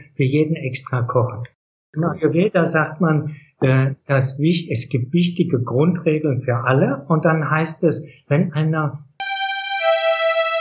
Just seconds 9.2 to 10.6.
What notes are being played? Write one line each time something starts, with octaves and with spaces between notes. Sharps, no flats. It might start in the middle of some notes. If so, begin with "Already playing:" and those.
Already playing: G5
E5